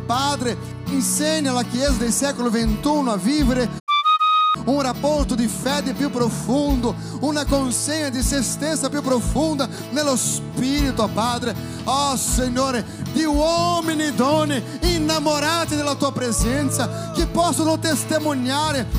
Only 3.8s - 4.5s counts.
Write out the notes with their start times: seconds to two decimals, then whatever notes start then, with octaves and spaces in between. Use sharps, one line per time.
3.88 D6
4.04 D#6
4.20 D#6